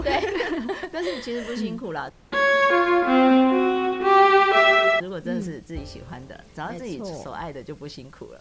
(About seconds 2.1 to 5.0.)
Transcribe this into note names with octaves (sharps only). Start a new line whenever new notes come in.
C#5
F4
C4
F#4
G4
E5